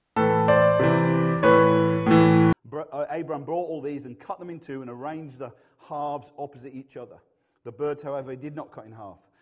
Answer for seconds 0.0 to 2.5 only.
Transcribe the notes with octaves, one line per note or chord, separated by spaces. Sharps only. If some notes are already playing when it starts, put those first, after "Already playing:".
A2 E3 A4 B4
C5 D5
C3 E3
A2 E3 B4 C#5
A2 E3